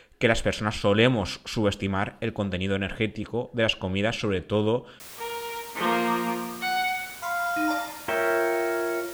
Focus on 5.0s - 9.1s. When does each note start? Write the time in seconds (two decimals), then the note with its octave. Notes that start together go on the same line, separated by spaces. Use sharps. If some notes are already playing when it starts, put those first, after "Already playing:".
5.18 A#4
5.75 F3 A#3
6.61 F#5
7.22 F5 B5 C6
7.56 D#4
7.68 D5 A5 A#5
8.08 F4 A#4 C#5 E5 G5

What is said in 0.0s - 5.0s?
que las personas solemos subestimar el contenido energético de las comidas, sobre todo